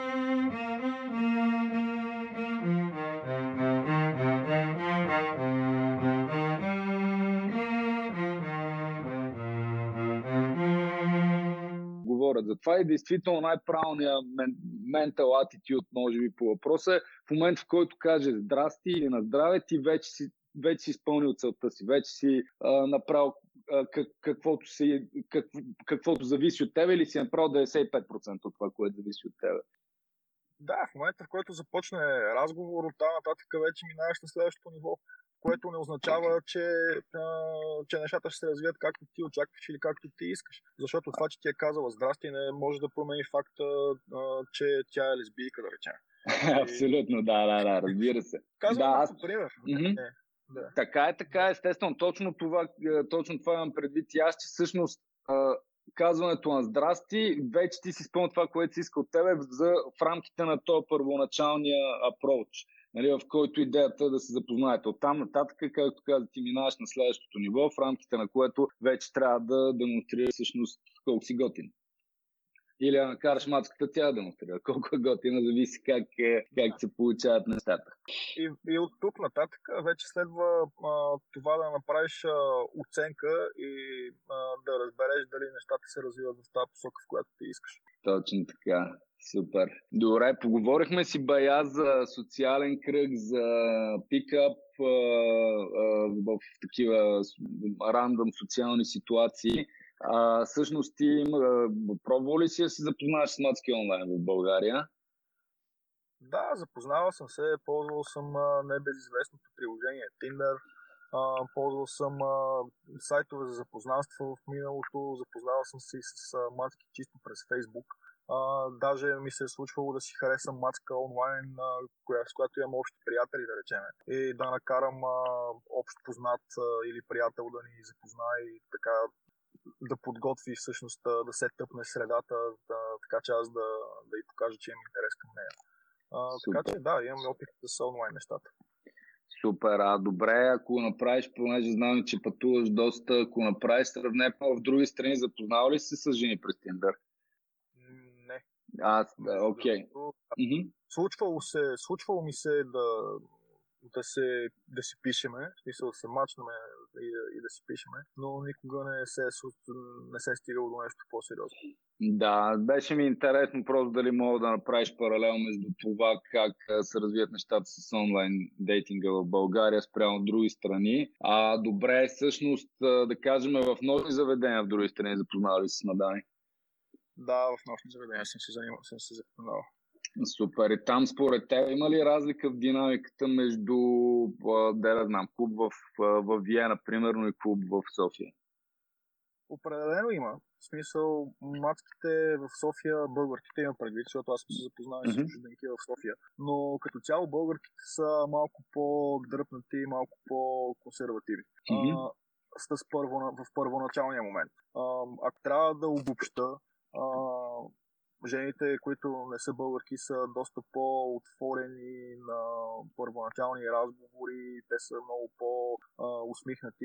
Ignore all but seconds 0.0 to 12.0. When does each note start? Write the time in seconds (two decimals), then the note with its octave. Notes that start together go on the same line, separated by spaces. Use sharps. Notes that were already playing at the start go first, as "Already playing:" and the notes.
Already playing: C4
0.52 A#3
0.82 C4
1.13 A#3
1.73 A#3
2.35 A#3
2.64 F3
2.94 D#3
3.25 C3
3.57 C3
3.86 D#3
4.17 C3
4.47 D#3
4.78 F3
5.08 D#3
5.38 C3
6.00 C3
6.30 D#3
6.60 G3
7.52 A#3
8.13 F3
8.43 D#3
9.04 C3
9.35 A#2
9.95 A#2
10.26 C3
10.57 F3